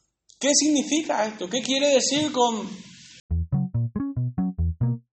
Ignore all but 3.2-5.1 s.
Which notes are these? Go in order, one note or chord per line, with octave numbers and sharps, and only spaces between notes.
E2
C#3 F#3
A#2
G#3
C#4
B2
F#3 C#4
E2
B2 A#3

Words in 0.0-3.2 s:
¿Qué significa esto? ¿Qué quiere decir con